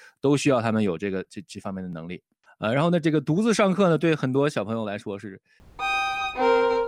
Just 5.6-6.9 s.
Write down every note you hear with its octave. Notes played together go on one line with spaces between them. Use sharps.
G5 D#6
C4 A#4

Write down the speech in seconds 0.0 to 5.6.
都需要他们有这个这这方面的能力。呃，然后呢，这个独自上课呢，对很多小朋友来说是，